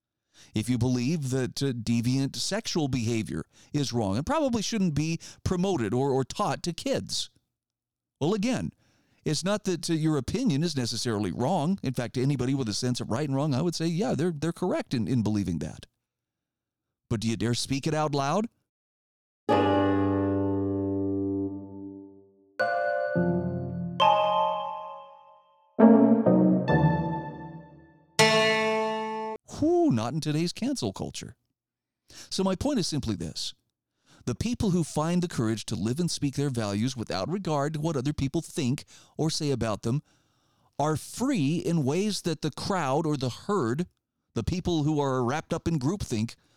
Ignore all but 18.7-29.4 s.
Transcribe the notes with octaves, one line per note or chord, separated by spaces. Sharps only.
G2 D4 G#4
C5 D5 F5 F#6
F#2 C3 F3
C#5 D#5 G#5 A5 C6
B2 A3 A#3 C#4
C3 F#3 D#4
D#2 D3 E3 A5
A3